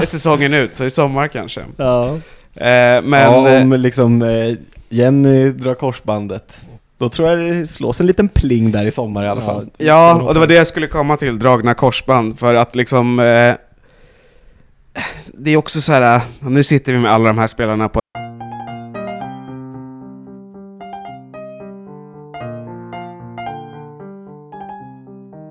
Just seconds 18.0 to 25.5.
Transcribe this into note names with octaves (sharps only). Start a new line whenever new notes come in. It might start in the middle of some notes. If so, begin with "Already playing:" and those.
A#2 F5
A#2 G5
G#5
G5
A#2 F5
G3 D#5
F5
C3 G5
C3
C3
G3
G3
G3
G3 F5
G5
C3 F5
G3 D#5
G3
D3
D3
F5
A#2 D#5
F3
F3 F5
A#2
F5
D3 G5
D3
G3
D3
G3 G#5
G5
G#5
C3
G3
D#3